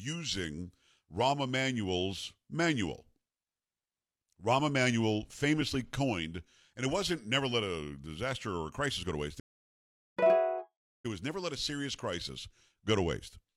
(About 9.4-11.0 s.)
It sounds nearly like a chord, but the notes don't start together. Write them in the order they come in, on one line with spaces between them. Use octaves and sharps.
B4 E5 F#4 G#4